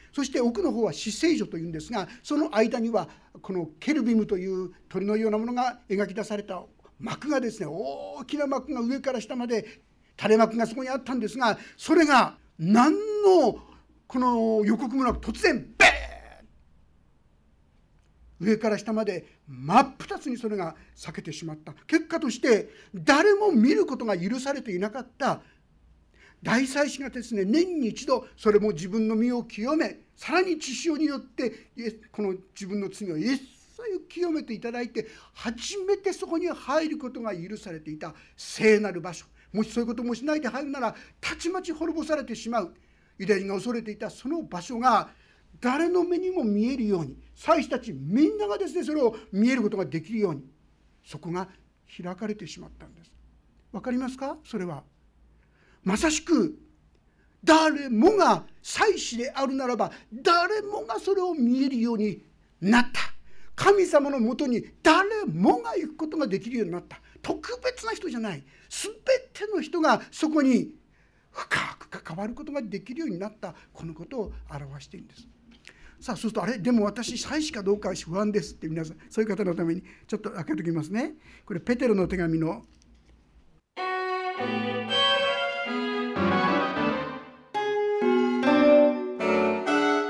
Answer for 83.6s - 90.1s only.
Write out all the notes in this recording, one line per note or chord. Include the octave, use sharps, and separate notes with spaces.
F#4
A2 B3 G4
B4 C#5 G5 E6 G6
F5
B3 G#4
E2 G2 F3 G3 C#4
F#3 B3 F#5 G#5 C#6
C#4 D4 E4 G4 B4
D#5 G5
D#2 A3 B3 D4
C4
G#4
B3 F#4
C4 D4
F#2 F#3 A3 D4 A#4
D4 G#4 E5 F#5